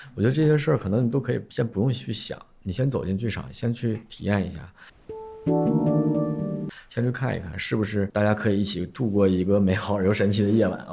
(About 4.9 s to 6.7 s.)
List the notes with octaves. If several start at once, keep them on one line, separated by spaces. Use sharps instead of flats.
A4
E3 D4 F#4 A4
D3 D#3 A3 A#3 A#4
D#3 D4 A4 D5
D5
G3